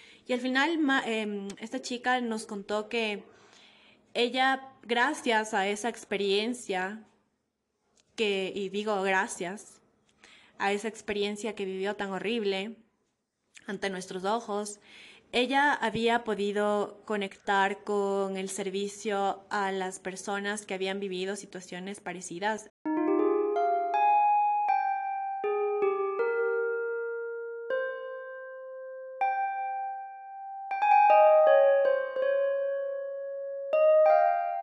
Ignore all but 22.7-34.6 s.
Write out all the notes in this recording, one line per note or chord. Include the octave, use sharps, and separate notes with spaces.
D#4
F4
G4
G#4
F5
G#5
G5
G#4
G4
A#4
C5
G5
G5
G#5
G5
D#5
C#5
C5
C5
C#5
D#5
G5
F5